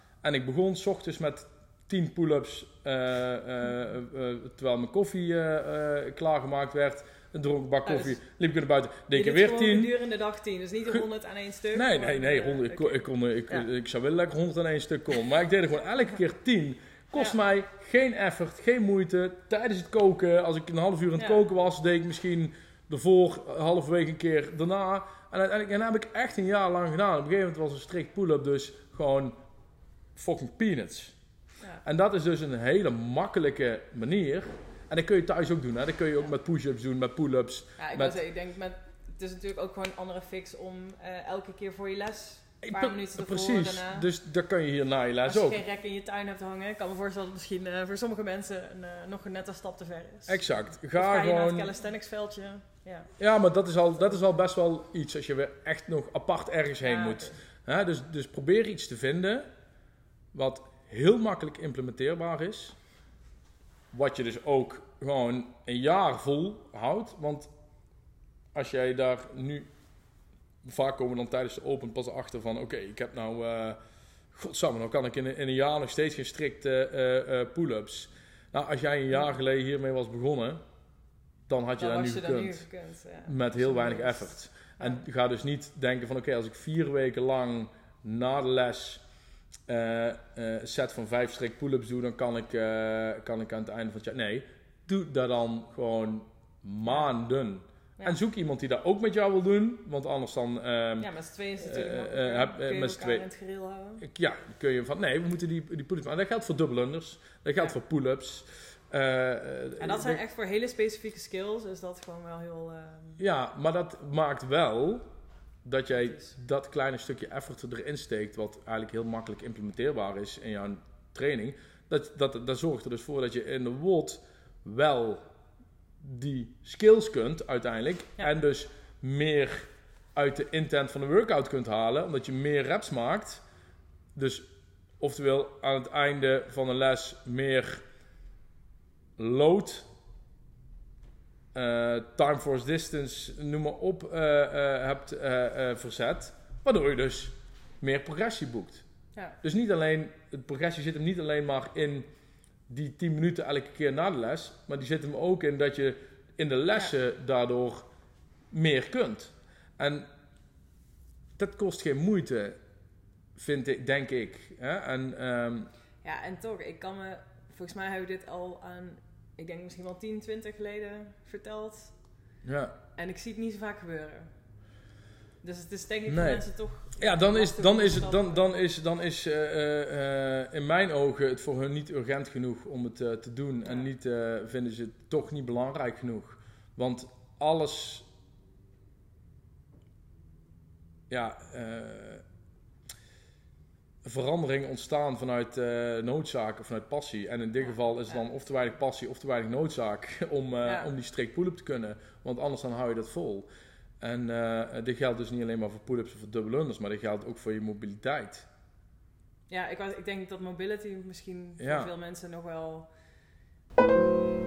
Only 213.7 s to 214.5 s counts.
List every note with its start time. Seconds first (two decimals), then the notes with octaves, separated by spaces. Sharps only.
213.78 A2 B4
213.89 C5
213.95 F#3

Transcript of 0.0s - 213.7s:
En ik begon s ochtends met 10 pull-ups eh, eh, eh, terwijl mijn koffie klaargemaakt werd. Een dronk bak koffie, dus liep ik naar buiten, deed ik er weer 10. gedurende de dag 10, dus niet de Ge- 100 aan één stuk. Nee, nee, nee. eh, 100, ik, ik, kon, ik, Ja. ik zou wel lekker 101 stuk kon. Maar ik deed er gewoon elke keer 10. Kost Ja. mij geen effort, geen moeite. Tijdens het koken, als ik een half uur aan het Ja. koken was, deed ik misschien ervoor halverwege een keer daarna. En uiteindelijk en dat heb ik echt een jaar lang gedaan. Op een gegeven moment was een strikt pull-up dus gewoon fucking peanuts. Ja. En dat is dus een hele makkelijke manier. En dat kun je thuis ook doen. Hè? Dat kun je ook met push-ups doen, met pull-ups. Ja, ik, Met- wou zeggen, ik denk met, het is natuurlijk ook gewoon een andere fix om eh, elke keer voor je les een paar minuten ervoor Precies. daarna. Dus dat kan je hier na je les als je ook. geen rek in je tuin hebt hangen, ik kan me voorstellen dat het misschien eh, voor sommige mensen een, eh, nog een nette stap te ver is. Exact. Ga, ga je naar het gewoon. calisthenics veldje. Ja. Ja, maar dat is, al, dat is al best wel iets als je weer echt nog apart ergens heen Ja, moet. dus, dus probeer iets te vinden wat heel makkelijk implementeerbaar is. Wat je dus ook gewoon een jaar vol houdt. Want als jij daar nu vaak komen we dan tijdens de open pas achter van... Oké, ik heb nou... eh godsamme, nou kan ik in, een- in een jaar nog steeds geen strikte eh, eh, pull-ups. Nou, als jij een jaar geleden hiermee was begonnen... Dan had je Dan was nu gekund. Ja. Met heel weinig effort. En ga dus niet denken van oké, als ik vier weken lang na de les set van vijf strik pull-ups doe, dan kan ik, eh, kan ik aan het einde van het jaar. Nee, doe dat dan gewoon maanden. Ja. En zoek iemand die dat ook met jou wil doen, want anders dan ehm, Ja, met z'n tweeën is het natuurlijk Eh, eh, eh, Kun je met tweeën. in het gereel houden. ja, kun je van nee, we moeten die, die pull-ups maken. Dat geldt voor double unders, dat geldt Ja. voor pull-ups. Eh, eh, En dat zijn echt voor hele specifieke skills, is dat gewoon wel heel... ehm, Ja, maar dat maakt wel dat jij dat kleine stukje effort erin steekt, wat eigenlijk heel makkelijk implementeerbaar is in jouw training. Dat, dat, dat zorgt er dus voor dat je in de WOD wel die skills kunt uiteindelijk. Ja. En dus meer uit de intent van de workout kunt halen, omdat je meer reps maakt. Dus oftewel aan het einde van de les meer load eh, time force distance, noem maar op, eh, eh, hebt verzet. Waardoor je dus meer progressie boekt. ja. Dus niet alleen, het progressie zit hem niet alleen maar in die 10 minuten elke keer na de les. Maar die zit hem ook in dat je in de lessen daardoor meer kunt. En dat kost geen moeite, vind ik, denk ik. Hè? En ehm, ja, en toch, ik kan me... Volgens mij heb ik dit al aan, ik denk misschien wel 10, 20 geleden verteld. ja. En ik zie het niet zo vaak gebeuren. Dus het is denk ik voor Nee. mensen toch... Ja, dan is, dan is, het, dan, dan is, dan is eh, eh, eh, in mijn ogen het voor hun niet urgent genoeg om het te doen. En niet, vinden ze het toch niet belangrijk genoeg. Want alles. Ja, verandering ontstaan vanuit eh, noodzaak of vanuit passie. En in dit Ja. geval is het Ja. dan of te weinig passie of te weinig noodzaak om, eh, Ja. om die streek pull-up te kunnen. Want anders dan hou je dat vol. En eh dit geldt dus niet alleen maar voor pull-ups of voor double unders, maar dit geldt ook voor je mobiliteit. Ja, ik, ik denk dat mobility misschien Ja. voor veel mensen nog wel